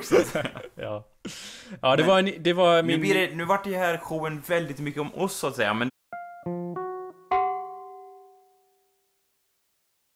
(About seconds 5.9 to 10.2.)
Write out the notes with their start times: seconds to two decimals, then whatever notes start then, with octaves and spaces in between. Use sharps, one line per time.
6.13 F5
6.46 F3
6.76 F#4
7.31 G4 G#4 F#5 C6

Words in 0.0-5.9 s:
Så att säga. Ja. Ja, det var en, det var Nu, min... blir det, nu vart det här showen väldigt mycket om oss så att säga, men